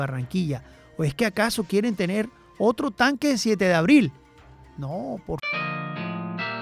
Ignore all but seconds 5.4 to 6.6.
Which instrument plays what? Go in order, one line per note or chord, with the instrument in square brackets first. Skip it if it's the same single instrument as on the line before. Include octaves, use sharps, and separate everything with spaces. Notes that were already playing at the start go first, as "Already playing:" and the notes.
[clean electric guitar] D5
D3 F3 A#3 D#5
A2 F3 G#3
A#2 G3 A#3 E5